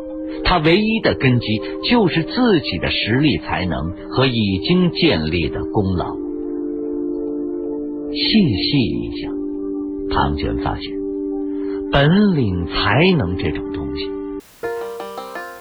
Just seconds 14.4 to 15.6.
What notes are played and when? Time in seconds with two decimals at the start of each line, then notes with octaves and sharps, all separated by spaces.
14.63 F4 A#4
14.81 G3
15.00 G3
15.18 C4
15.35 F4